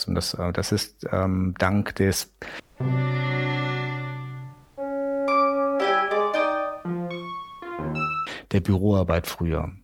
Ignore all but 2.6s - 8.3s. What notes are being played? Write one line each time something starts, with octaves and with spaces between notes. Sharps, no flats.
C3 F#3 D4
C#4
D6
G3 E4 G4 G#5
G#3 D5
D#4 D5 G5 D#6
F3
C#6
F4
D#2
E6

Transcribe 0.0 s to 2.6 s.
Und das, äh, das ist ähm, dank des